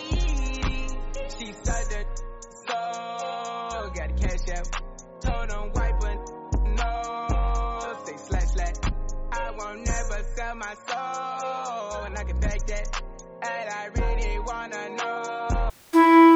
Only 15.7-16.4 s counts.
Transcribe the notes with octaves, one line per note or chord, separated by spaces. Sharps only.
E4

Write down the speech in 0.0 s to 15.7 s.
I won't never sell my soul. And I can back that. And I really wanna know